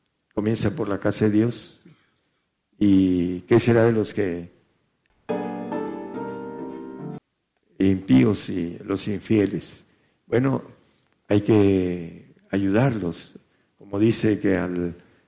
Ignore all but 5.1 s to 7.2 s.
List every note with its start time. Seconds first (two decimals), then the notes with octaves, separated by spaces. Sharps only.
5.29 A#2 F#3 B3 D4 G#4 G#5
5.72 E3 G3 B3 D4 A4 A5
6.14 B2 G3 C4 D#4 A#4 A#5
6.57 E3 G3 C4 D#4
6.99 D3 F3 A3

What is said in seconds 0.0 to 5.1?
comienza por la casa de Dios. ¿Y qué será de los que